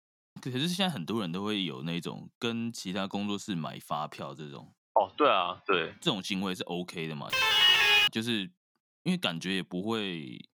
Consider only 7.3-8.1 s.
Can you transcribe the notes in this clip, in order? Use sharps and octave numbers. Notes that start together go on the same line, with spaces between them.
C5
A4
G#4
F#4
A4
G#4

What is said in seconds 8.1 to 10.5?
就是因为感觉也不会，